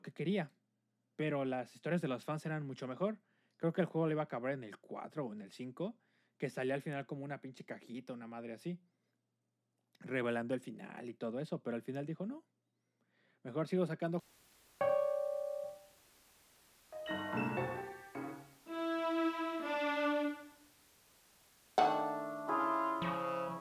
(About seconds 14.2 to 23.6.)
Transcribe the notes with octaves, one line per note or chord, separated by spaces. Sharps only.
C#5 D5 G5
D#5
G1 D#4 A#6 F#7
C2 A#2 D3 G#3 A3 E7
B1 F2 F#4 C5 A6 C#7
G4
D#2 C#3 C#7
E4
D4
D#3 A3 D4 F#5 A5
C#4 E4 F4 G#4
C#3 F3